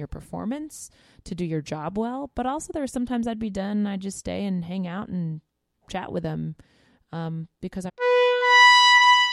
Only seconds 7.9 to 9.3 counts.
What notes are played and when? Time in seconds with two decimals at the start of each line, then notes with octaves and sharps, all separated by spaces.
8.00 B4
8.43 B5
8.99 B5